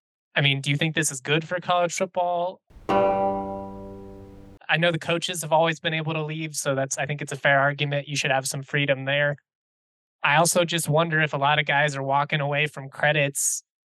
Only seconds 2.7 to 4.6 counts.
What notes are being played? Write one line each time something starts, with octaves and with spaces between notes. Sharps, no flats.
G2 G3